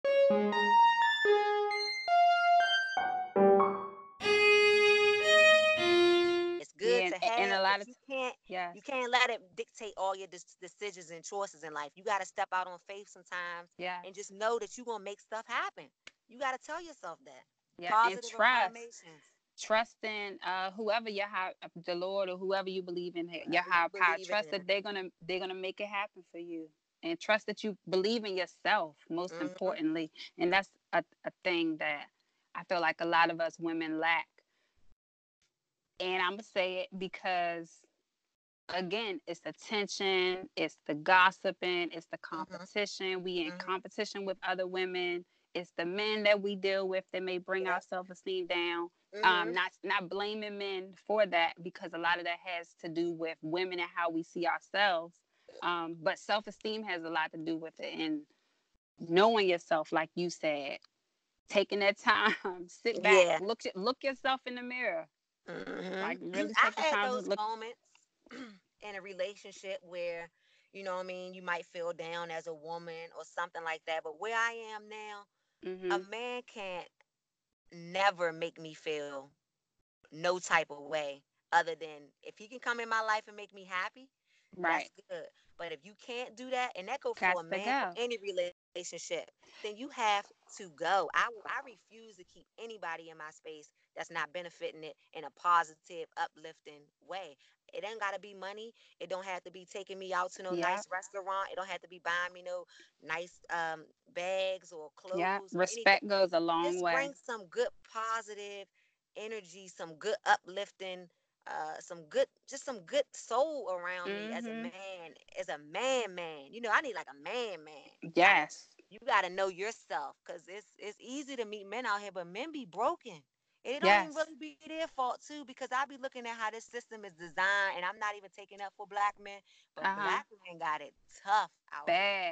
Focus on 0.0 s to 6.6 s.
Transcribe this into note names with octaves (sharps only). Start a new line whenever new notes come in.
C#5
G#3
A#5
A6
G#4
C7
F5
G6
F#5
G3
C#6
G#4
D#5
F4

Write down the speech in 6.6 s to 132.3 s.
It's good yeah, to have, and a lot of you can't yeah you can't let it dictate all your decisions and choices in life. You got to step out on faith sometimes, yeah, and just know that you're gonna make stuff happen. You got to tell yourself that. Yeah, Positive and trust. Trusting uh, whoever your high, the Lord or whoever you believe in, your higher power. Trust that they're gonna they're gonna make it happen for you and trust that you believe in yourself most mm-hmm. importantly and that's a, a thing that I feel like a lot of us women lack. And I'm going to say it because, again, it's the tension, it's the gossiping, it's the mm-hmm. competition. Mm-hmm. We in mm-hmm. competition with other women. It's the men that we deal with that may bring yeah. our self esteem down. Um, mm-hmm. Um, not not blaming men for that because a lot of that has to do with women and how we see ourselves. Um, but self esteem has a lot to do with it and knowing yourself, like you said, taking that time, sit back, yeah. look look yourself in the mirror. Mm-hmm. Like really take I had those look- moments in a relationship where, you know, what I mean, you might feel down as a woman or something like that. But where I am now, mm-hmm. a man can't never make me feel no type of way other than if he can come in my life and make me happy, right. that's good. But if you can't do that, and that goes for a man, any relationship relationship, then you have to go. I I refuse to keep anybody in my space that's not benefiting it in a positive, uplifting way. It ain't gotta be money. It don't have to be taking me out to no yeah. nice restaurant. It don't have to be buying me no nice um, bags or clothes. Yeah, respect anything. goes a long Just way. Bring some good positive energy, some good uplifting uh, some good, just some good soul around mm-hmm. me as a mm-hmm. man, as a man, man. You know, I need like a man, man. Yes. You got to know yourself because it's it's easy to meet men out here, but men be broken. And it don't even really be their fault too, because I be looking at how this system is designed, and I'm not even taking up for black men, but uh-huh. black men got it tough out Bad.